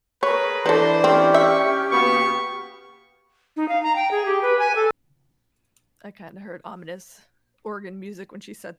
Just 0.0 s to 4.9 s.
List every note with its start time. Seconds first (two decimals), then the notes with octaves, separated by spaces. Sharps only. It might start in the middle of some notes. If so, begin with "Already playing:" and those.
0.23 G#4 A#4 B4 C#5
0.66 E3 D4 A4 B4 C5
1.04 C4 C#4 G4 F6
1.34 E5 C#6
1.92 B2 A#3 B3 C#6
3.57 D#4
3.69 F5
3.83 A#5
3.96 G5
4.11 G#4
4.26 G4
4.43 B4
4.59 G#5
4.75 A4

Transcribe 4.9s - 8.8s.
I kind of heard ominous organ music when she said